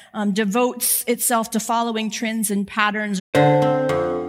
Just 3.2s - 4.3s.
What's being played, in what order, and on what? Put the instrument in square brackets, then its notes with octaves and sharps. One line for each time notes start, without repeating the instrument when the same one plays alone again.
[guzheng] D3 [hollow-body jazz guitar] C5
[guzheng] C4
F2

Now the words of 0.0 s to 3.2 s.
um, devotes itself to following trends and patterns